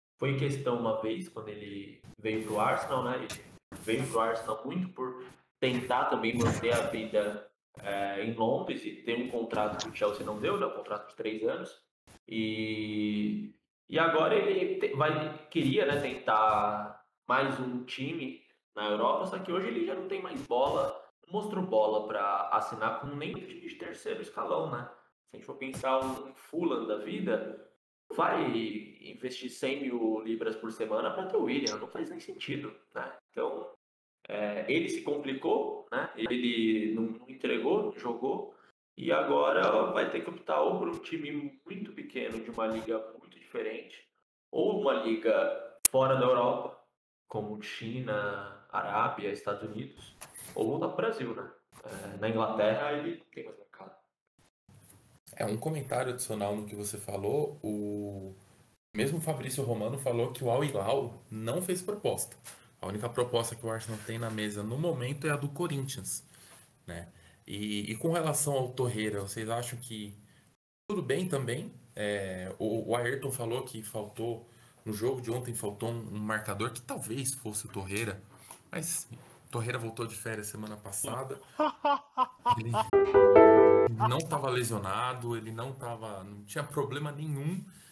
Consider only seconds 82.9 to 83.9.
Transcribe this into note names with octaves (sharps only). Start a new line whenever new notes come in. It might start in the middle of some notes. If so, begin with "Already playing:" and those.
G4
G4 B4
E4 A4
G4 B4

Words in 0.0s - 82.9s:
foi questão uma vez, quando ele veio para o Arsenal, né? Ele veio para o Arsenal muito por tentar também manter a vida é, em Londres e ter um contrato que o Chelsea não deu, né? Um contrato de três anos. E, e agora ele te, vai, queria né, tentar mais um time na Europa, só que hoje ele já não tem mais bola, não mostrou bola para assinar com nem de terceiro escalão, né? Se a gente for pensar um Fulham da vida, vai investir 100 mil libras por semana para ter o William, não faz nem sentido, né? Então, é, ele se complicou, né? Ele não entregou, jogou, e agora vai ter que optar ou por um time muito pequeno de uma liga muito diferente, ou uma liga fora da Europa, como China, Arábia, Estados Unidos, ou voltar para o Brasil, né? É, na Inglaterra ele tem mais mercado. É um comentário adicional no que você falou. O mesmo Fabrício Romano falou que o Al Hilal não fez proposta. A única proposta que o Arsenal tem na mesa no momento é a do Corinthians, né? E, e com relação ao Torreira, vocês acham que tudo bem também? É, o, o Ayrton falou que faltou no jogo de ontem faltou um, um marcador que talvez fosse o Torreira, mas Torreira voltou de férias semana passada. Ele